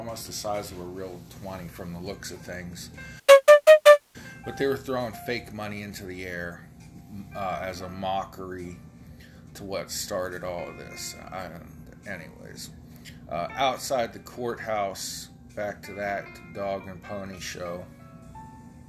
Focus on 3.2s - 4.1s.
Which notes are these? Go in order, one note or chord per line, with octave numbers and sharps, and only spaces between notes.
C#5
D5
D#5
D5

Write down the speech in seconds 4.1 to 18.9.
But they were throwing fake money into the air uh, as a mockery to what started all of this. Anyways, uh, outside the courthouse, back to that dog and pony show,